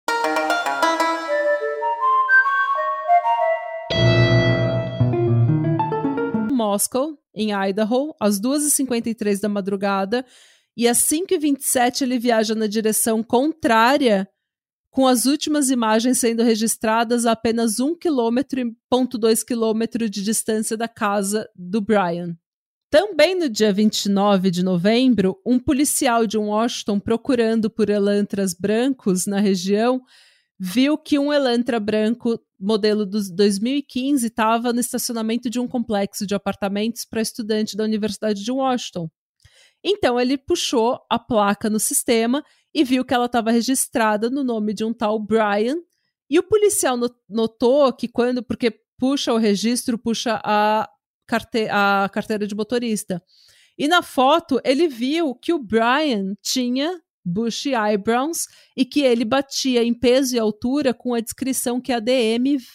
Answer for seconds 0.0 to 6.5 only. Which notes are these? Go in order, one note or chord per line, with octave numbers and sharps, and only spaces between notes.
A#4
D#3
D#3
F5
C#3
E4
E4
D5
D5
A4
A#5
C6
G6
C#6
D#5
F5
A#5
E5
B1 F2 A#2 E5
B2
F4
A#2
D#3
E4
A5
A4
C#4
A#4
A3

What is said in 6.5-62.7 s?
Moscow, em Idaho, às 2h53 da madrugada, e às 5h27 ele viaja na direção contrária, com as últimas imagens sendo registradas a apenas 1 km e 2 km de distância da casa do Brian. Também no dia 29 de novembro, um policial de Washington procurando por elantras brancos na região viu que um elantra branco modelo dos 2015 estava no estacionamento de um complexo de apartamentos para estudante da Universidade de Washington. Então ele puxou a placa no sistema e viu que ela estava registrada no nome de um tal Brian. E o policial notou que quando, porque puxa o registro, puxa a carte a carteira de motorista. E na foto ele viu que o Brian tinha bushy eyebrows e que ele batia em peso e altura com a descrição que a DM